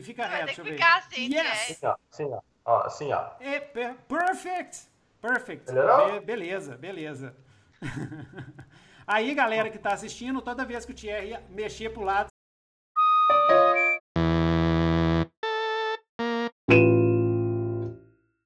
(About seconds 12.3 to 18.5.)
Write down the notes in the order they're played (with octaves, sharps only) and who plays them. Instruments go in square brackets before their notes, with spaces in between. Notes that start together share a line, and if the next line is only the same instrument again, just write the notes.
[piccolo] D#6
[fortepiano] D5
F4 C#5 D#5
[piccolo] D7
[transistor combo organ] E2
A4
A#3
[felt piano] A1 F4 B4 D#7 E7